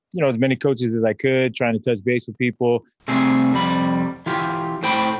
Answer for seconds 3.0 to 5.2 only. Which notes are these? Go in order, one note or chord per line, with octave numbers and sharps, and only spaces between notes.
C3 G3 A3 C4 G#4
F2 C3 G3 B5
E3 F4 G4
A2 C5 G5 B5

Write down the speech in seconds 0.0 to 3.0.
you know as many coaches as I could, trying to touch base with people.